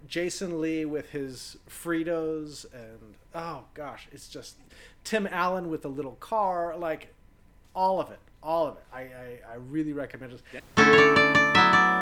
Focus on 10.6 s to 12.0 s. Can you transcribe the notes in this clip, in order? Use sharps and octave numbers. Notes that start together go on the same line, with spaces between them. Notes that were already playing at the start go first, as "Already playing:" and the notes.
D3 A3 C#4 E4 A4
C#5 D5
D5
D5
F#3 B3 E4 E5
D5